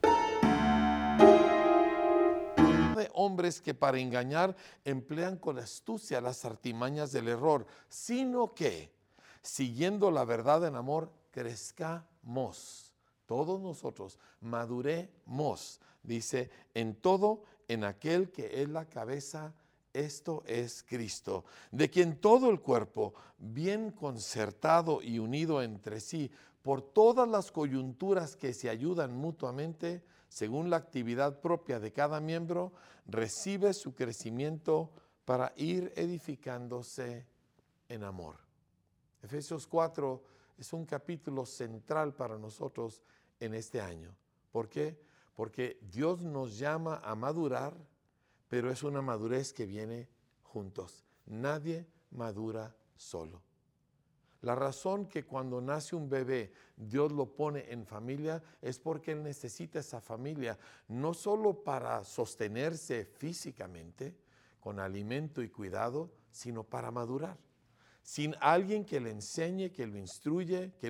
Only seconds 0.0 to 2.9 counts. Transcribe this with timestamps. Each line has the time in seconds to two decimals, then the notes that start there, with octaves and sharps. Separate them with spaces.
0.04 A4 A#5
0.43 D2
1.19 E4 F4 G4 G#4 D#5
2.57 D#2 E3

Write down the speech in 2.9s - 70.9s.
de hombres que para engañar emplean con astucia las artimañas del error, sino que siguiendo la verdad en amor, crezcamos. Todos nosotros maduremos, dice, en todo, en aquel que es la cabeza, esto es Cristo, de quien todo el cuerpo, bien concertado y unido entre sí, por todas las coyunturas que se ayudan mutuamente, según la actividad propia de cada miembro, recibe su crecimiento para ir edificándose en amor. Efesios 4 es un capítulo central para nosotros en este año. ¿Por qué? Porque Dios nos llama a madurar, pero es una madurez que viene juntos. Nadie madura solo. La razón que cuando nace un bebé Dios lo pone en familia es porque Él necesita esa familia, no solo para sostenerse físicamente, con alimento y cuidado, sino para madurar sin alguien que le enseñe, que lo instruye, que